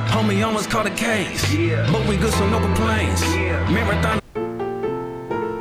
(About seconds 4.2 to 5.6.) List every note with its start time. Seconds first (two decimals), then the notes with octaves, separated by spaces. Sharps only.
4.35 A#2 F3 A4
4.59 G4
4.83 C3 F3 A4
5.30 A2 F3 A#4
5.41 A4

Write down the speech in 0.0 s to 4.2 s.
Homie almost caught a case. But we good, so no complaints. Marathon,